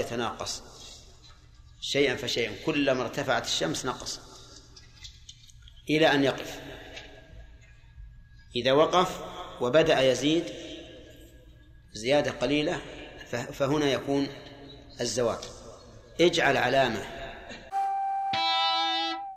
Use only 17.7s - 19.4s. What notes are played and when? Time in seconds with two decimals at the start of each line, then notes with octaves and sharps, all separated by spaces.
17.72 G5
18.34 E4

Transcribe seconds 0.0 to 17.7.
يتناقص. شيئا فشيئا. كلما ارتفعت الشمس نقص. إلى أن يقف. إذا وقف وبدأ يزيد زيادة قليلة فهنا يكون الزوال اجعل علامة